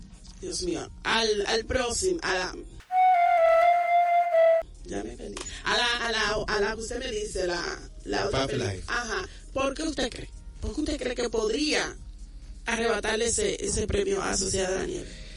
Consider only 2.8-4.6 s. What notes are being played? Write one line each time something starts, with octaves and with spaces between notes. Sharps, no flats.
F#5
F5
E5
F5
E5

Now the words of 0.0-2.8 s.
Dios mío, al, al próximo, a la,